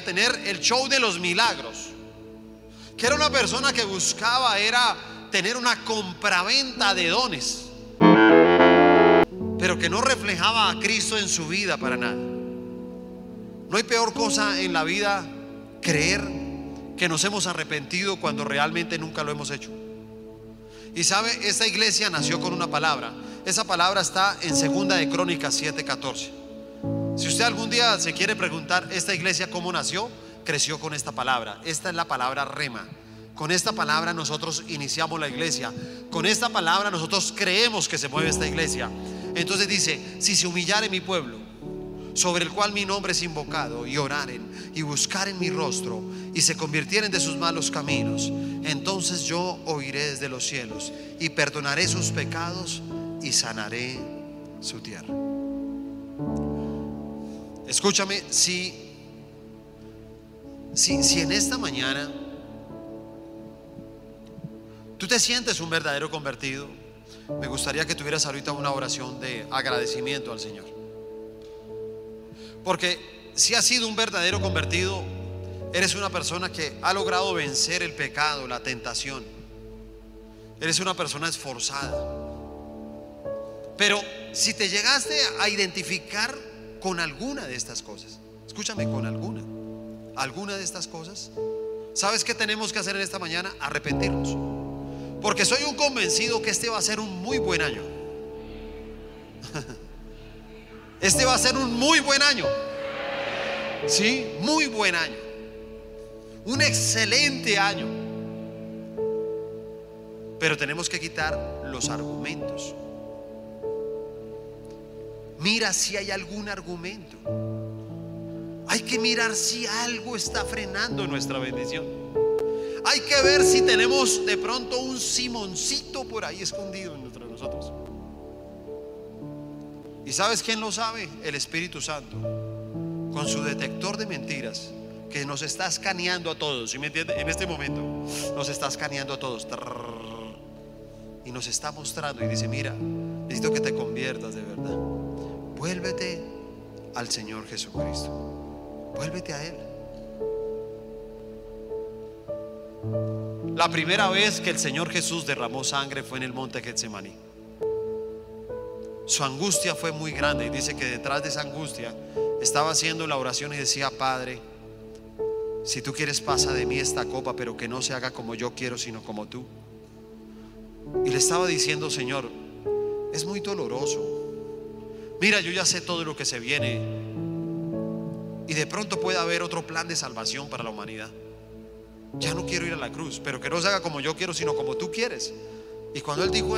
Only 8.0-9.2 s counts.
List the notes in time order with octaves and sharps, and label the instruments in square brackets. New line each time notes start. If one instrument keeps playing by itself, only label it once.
[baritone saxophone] G#2 [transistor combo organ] F3 A3
[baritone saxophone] A2
[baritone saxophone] E2 [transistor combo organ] E4 G#4
[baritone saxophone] F2
[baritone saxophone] F2 [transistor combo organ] C4 E4
[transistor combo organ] D4 F4
E4 G#4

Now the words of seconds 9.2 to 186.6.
pero que no reflejaba a Cristo en su vida para nada. No hay peor cosa en la vida creer que nos hemos arrepentido cuando realmente nunca lo hemos hecho. Y sabe, esta iglesia nació con una palabra. Esa palabra está en segunda de Crónicas 7:14. Si usted algún día se quiere preguntar esta iglesia cómo nació, creció con esta palabra. Esta es la palabra rema. Con esta palabra nosotros iniciamos la iglesia. Con esta palabra nosotros creemos que se mueve esta iglesia. Entonces dice, si se humillare mi pueblo, sobre el cual mi nombre es invocado, y oraren y buscaren mi rostro, y se convirtieren de sus malos caminos, entonces yo oiré desde los cielos y perdonaré sus pecados y sanaré su tierra. Escúchame, si, si, si en esta mañana tú te sientes un verdadero convertido, me gustaría que tuvieras ahorita una oración de agradecimiento al Señor. Porque si has sido un verdadero convertido, eres una persona que ha logrado vencer el pecado, la tentación. Eres una persona esforzada. Pero si te llegaste a identificar con alguna de estas cosas, escúchame, con alguna, alguna de estas cosas, ¿sabes qué tenemos que hacer en esta mañana? Arrepentirnos. Porque soy un convencido que este va a ser un muy buen año. Este va a ser un muy buen año. Sí, muy buen año. Un excelente año. Pero tenemos que quitar los argumentos. Mira si hay algún argumento. Hay que mirar si algo está frenando nuestra bendición. Hay que ver si tenemos de pronto un Simoncito por ahí escondido entre nosotros. ¿Y sabes quién lo sabe? El Espíritu Santo. Con su detector de mentiras que nos está escaneando a todos. ¿Sí me? En este momento nos está escaneando a todos. Y nos está mostrando y dice, mira, necesito que te conviertas de verdad. Vuélvete al Señor Jesucristo. Vuélvete a Él. La primera vez que el Señor Jesús derramó sangre fue en el monte Getsemaní. Su angustia fue muy grande y dice que detrás de esa angustia estaba haciendo la oración y decía, Padre, si tú quieres pasa de mí esta copa, pero que no se haga como yo quiero, sino como tú. Y le estaba diciendo, Señor, es muy doloroso. Mira, yo ya sé todo lo que se viene. Y de pronto puede haber otro plan de salvación para la humanidad. Ya no quiero ir a la cruz, pero que no se haga como yo quiero, sino como tú quieres. Y cuando él dijo